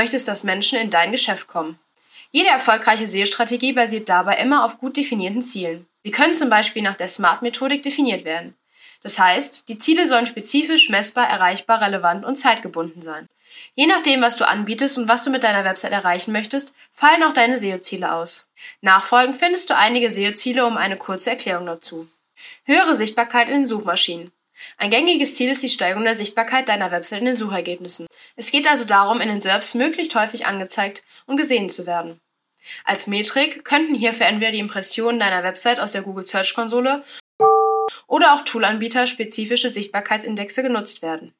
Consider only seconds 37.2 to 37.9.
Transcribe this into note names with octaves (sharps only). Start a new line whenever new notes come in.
A4 G5 D6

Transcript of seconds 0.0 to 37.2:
möchtest, dass Menschen in dein Geschäft kommen. Jede erfolgreiche SEO-Strategie basiert dabei immer auf gut definierten Zielen. Sie können zum Beispiel nach der SMART-Methodik definiert werden. Das heißt, die Ziele sollen spezifisch, messbar, erreichbar, relevant und zeitgebunden sein. Je nachdem, was du anbietest und was du mit deiner Website erreichen möchtest, fallen auch deine SEO-Ziele aus. Nachfolgend findest du einige SEO-Ziele um eine kurze Erklärung dazu. Höhere Sichtbarkeit in den Suchmaschinen. Ein gängiges Ziel ist die Steigerung der Sichtbarkeit deiner Website in den Suchergebnissen. Es geht also darum, in den SERPs möglichst häufig angezeigt und gesehen zu werden. Als Metrik könnten hierfür entweder die Impressionen deiner Website aus der Google Search Konsole